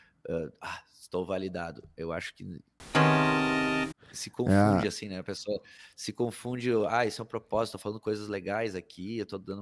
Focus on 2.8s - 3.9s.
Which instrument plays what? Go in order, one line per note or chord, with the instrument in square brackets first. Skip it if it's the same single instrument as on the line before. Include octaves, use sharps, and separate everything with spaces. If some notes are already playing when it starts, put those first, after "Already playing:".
[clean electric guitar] C3 [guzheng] D#3 [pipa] G#3 B3 C#4 [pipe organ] A#4 D#5 A5